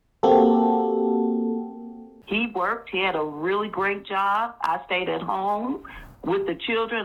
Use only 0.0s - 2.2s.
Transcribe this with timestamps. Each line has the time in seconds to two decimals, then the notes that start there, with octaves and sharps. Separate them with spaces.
0.23 A#3 C4 F#4 G4 A4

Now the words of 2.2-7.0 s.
He worked. He had a really great job. I stayed at home with the children.